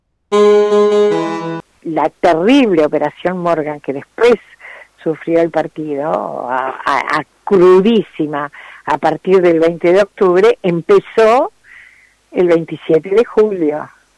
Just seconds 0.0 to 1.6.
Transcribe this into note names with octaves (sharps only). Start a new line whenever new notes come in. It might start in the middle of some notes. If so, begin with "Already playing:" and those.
G#3
G#3
G#3
E3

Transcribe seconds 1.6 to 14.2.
la terrible operación Morgan que después sufrió el partido, a, crudísima, a partir del 20 de octubre, empezó el 27 de julio,